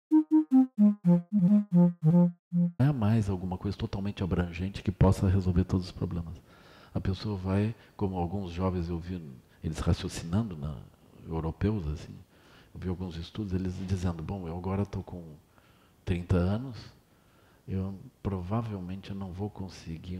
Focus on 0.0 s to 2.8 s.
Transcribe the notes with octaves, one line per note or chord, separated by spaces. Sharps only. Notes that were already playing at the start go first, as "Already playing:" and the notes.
D#4
D#4
C4
G#3
F3
G#3
F3
G#3
F3
D#3
F3
F3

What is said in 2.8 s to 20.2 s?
é mais alguma coisa totalmente abrangente que possa resolver todos os problemas. A pessoa vai, como alguns jovens eu vi, eles raciocinando, na, europeus, assim, eu vi alguns estudos, eles dizendo, bom, eu agora estou com 30 anos, eu provavelmente não vou conseguir